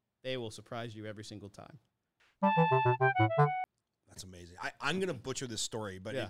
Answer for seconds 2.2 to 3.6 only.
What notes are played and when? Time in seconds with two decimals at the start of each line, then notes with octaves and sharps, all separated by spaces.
2.43 G3 A5
2.57 E3
2.71 C3
2.86 B2
3.00 C3 G5
3.15 A2 F#5
3.29 E5
3.38 D3
3.44 F#5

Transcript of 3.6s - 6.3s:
That's amazing. I, I'm going to butcher this story, but Yeah.